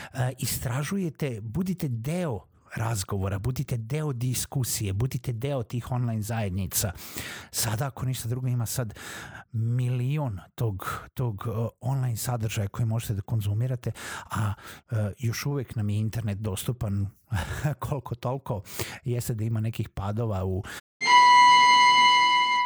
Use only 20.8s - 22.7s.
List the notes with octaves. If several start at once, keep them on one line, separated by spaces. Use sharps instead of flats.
B5 C7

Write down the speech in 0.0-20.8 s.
istražujete, budite deo razgovora, budite deo diskusije, budite deo tih online zajednica. Sada, ako ništa drugo, ima sad milion tog, tog uh, online sadržaja koji možete da konzumirate, a uh, još uvek nam je internet dostupan koliko toliko jeste da ima nekih padova u,